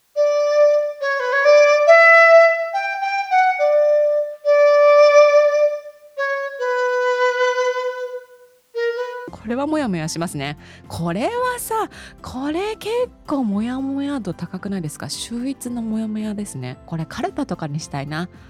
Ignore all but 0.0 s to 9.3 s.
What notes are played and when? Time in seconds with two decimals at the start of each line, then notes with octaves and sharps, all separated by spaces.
0.15 D5
1.01 C#5
1.19 B4
1.32 C#5
1.44 D5
1.86 E5
2.73 G5
3.01 G5
3.30 F#5
3.58 D5
4.44 D5
6.17 C#5
6.59 B4
8.74 A#4
8.96 B4